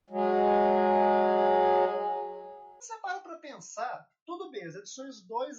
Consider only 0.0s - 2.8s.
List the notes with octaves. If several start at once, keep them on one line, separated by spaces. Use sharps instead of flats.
F#3 G#3